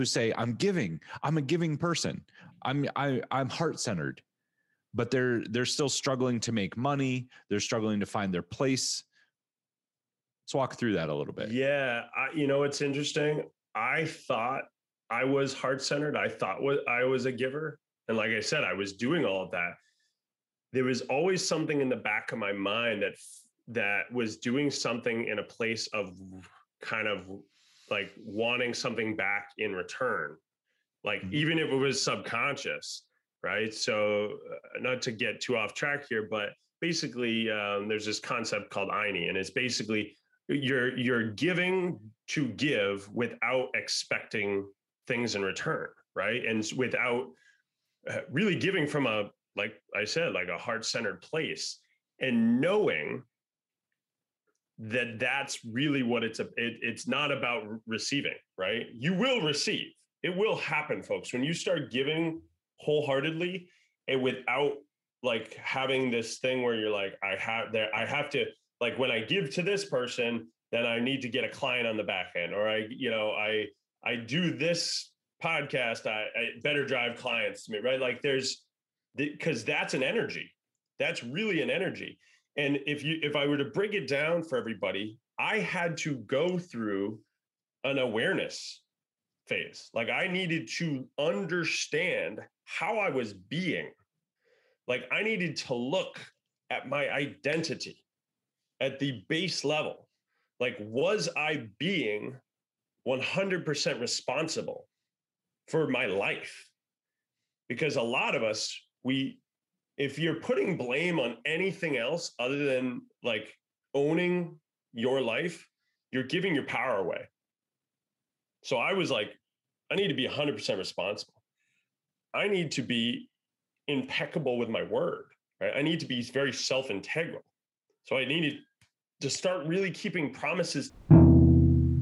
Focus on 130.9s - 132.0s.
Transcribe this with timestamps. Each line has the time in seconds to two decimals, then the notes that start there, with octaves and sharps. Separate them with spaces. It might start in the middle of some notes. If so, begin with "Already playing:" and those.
131.11 E2 C3 E3